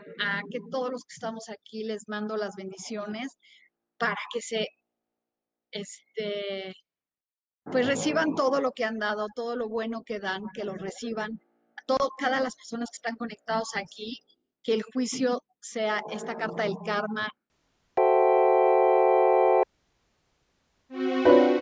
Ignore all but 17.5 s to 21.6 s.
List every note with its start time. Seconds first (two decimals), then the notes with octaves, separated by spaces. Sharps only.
17.97 F#4 A4 C5 E5 G5
20.89 C4 F#4
21.25 D4 F4 B4 C#5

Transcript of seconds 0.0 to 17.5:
a que todos los que estamos aquí les mando las bendiciones para que se este, pues reciban todo lo que han dado, todo lo bueno que dan, que lo reciban. Todo, cada las personas que están conectados aquí, que el juicio sea esta carta del karma,